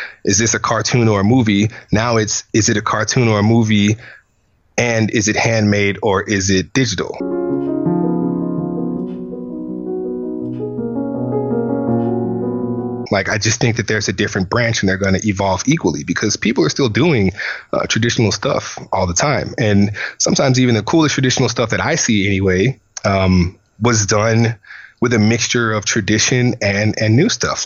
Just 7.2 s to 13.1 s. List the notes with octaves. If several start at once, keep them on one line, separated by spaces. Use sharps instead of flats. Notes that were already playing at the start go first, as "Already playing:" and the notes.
Already playing: F#3 C#4 F4 G#4
F4
C#3
D#4
F3
B3
C#3
D#4
F3
B3
F#3
F#4
B3
D#4
F#3
F#4
B3
D#4
B2
G#4
A#3
C#4
B2
G#4
A#3
C#4
A#2
F#4
F#3
B3
A#2
F#4